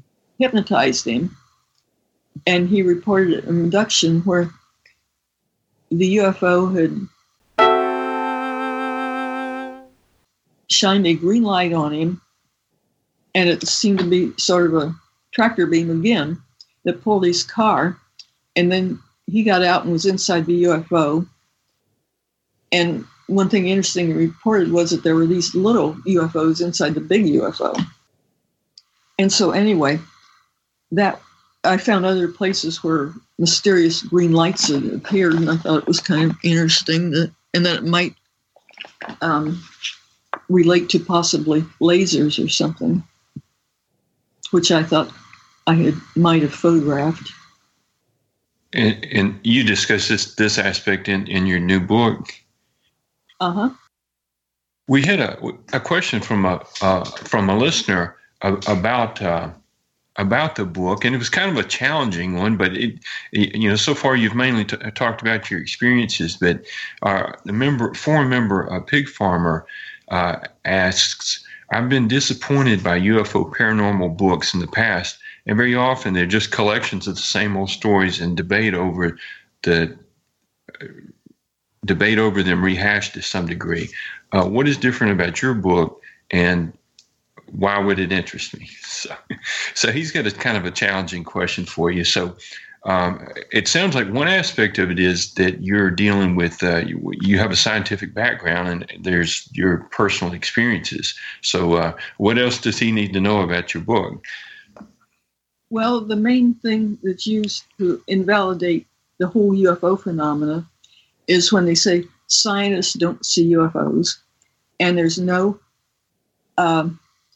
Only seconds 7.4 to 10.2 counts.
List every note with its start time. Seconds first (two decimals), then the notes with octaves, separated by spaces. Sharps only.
7.59 C4 F#4 A4 E5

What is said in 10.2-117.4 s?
shined a green light on him, and it seemed to be sort of a tractor beam again that pulled his car. And then he got out and was inside the UFO. And one thing interesting he reported was that there were these little UFOs inside the big UFO. And so, anyway, that I found other places where mysterious green lights had appeared, and I thought it was kind of interesting that, and that it might um, relate to possibly lasers or something, which I thought I had might have photographed. And, and you discuss this this aspect in, in your new book. Uh huh. We had a, a question from a uh, from a listener about uh, about the book, and it was kind of a challenging one. But it, it you know, so far you've mainly t- talked about your experiences. But uh, the member, foreign member, uh, pig farmer, uh, asks, "I've been disappointed by UFO paranormal books in the past, and very often they're just collections of the same old stories and debate over the." Uh, debate over them rehashed to some degree. Uh, what is different about your book, and why would it interest me? So, so he's got a kind of a challenging question for you. So um, it sounds like one aspect of it is that you're dealing with uh, you, you, have a scientific background and there's your personal experiences. So uh, what else does he need to know about your book? Well, the main thing that's used to invalidate the whole UFO phenomena is when they say scientists don't see UFOs, and there's no um,